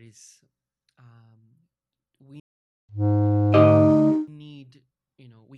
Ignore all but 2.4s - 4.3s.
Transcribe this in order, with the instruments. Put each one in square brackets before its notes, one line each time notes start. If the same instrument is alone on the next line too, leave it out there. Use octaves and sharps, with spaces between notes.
[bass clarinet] G#2
[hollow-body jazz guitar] D2 G4 D#5 [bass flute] D#4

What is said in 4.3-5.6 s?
need, you know, we